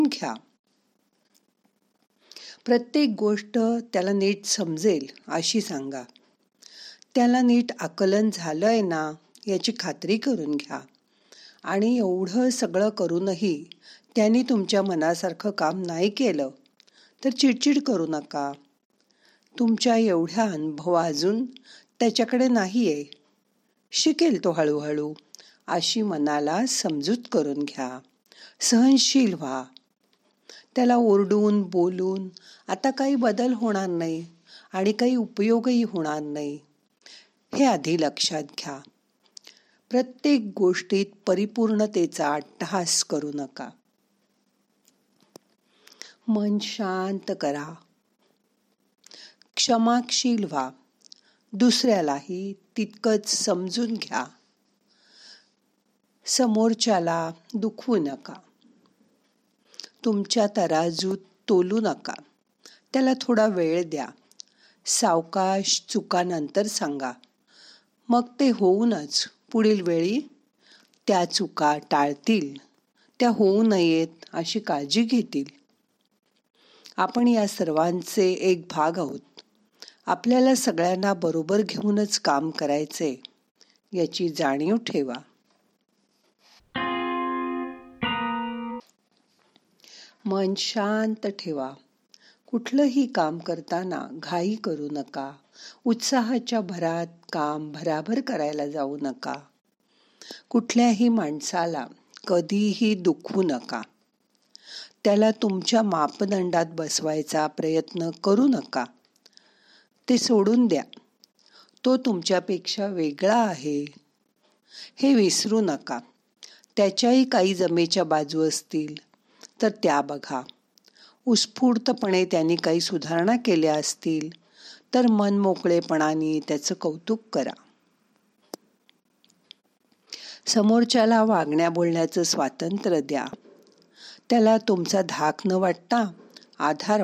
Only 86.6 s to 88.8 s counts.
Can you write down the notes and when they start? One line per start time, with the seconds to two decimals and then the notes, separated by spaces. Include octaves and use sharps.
86.76 C4 F4 G#4
88.03 A#3 B4 A#5 D#6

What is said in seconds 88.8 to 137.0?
मन शांत ठेवा. कुठलंही काम करताना घाई करू नका. उत्साहाच्या भरात काम भराभर करायला जाऊ नका. कुठल्याही माणसाला कधीही दुखू नका. त्याला तुमच्या मापदंडात बसवायचा प्रयत्न करू नका. ते सोडून द्या. तो तुमच्यापेक्षा वेगळा आहे. हे विसरू नका. त्याच्याही काही जमेच्या बाजू असतील तर त्या बघा. उत्स्फूर्तपणे त्यांनी काही सुधारणा केल्या असतील तर मन मोकळेपणाने त्याचं कौतुक करा. समोरच्याला वागण्या बोलण्याचं स्वातंत्र्य द्या. त्याला तुमचा धाक न वाटता आधार